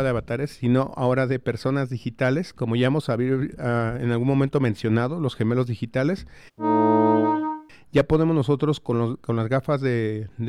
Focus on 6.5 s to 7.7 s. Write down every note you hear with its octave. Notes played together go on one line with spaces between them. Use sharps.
A2 D#4